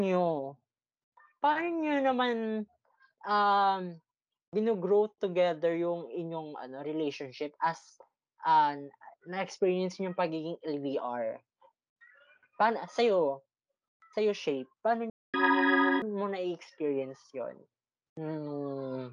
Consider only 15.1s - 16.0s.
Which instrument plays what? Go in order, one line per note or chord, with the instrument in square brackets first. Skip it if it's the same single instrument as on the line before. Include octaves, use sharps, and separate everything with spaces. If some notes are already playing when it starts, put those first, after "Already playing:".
[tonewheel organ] C#4 F#4 A#5 B5 D#6 G#6